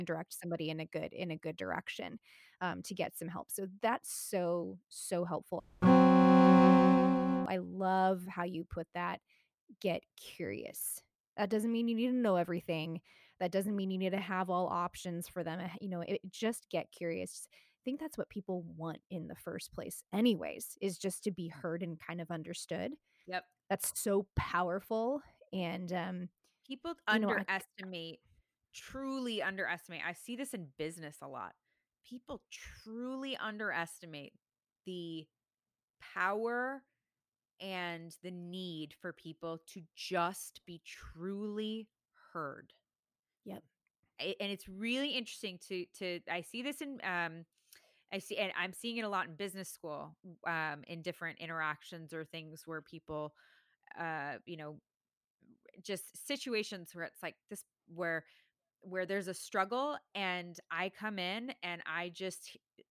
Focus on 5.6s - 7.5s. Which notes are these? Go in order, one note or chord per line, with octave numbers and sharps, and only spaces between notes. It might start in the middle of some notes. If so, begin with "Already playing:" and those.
F#3 C4